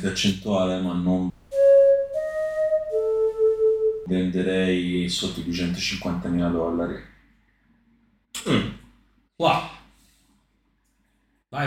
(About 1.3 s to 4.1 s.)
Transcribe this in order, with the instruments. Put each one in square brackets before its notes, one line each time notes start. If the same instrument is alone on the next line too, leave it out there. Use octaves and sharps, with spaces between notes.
[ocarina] C#5
D#5
A4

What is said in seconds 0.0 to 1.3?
percentuale, ma non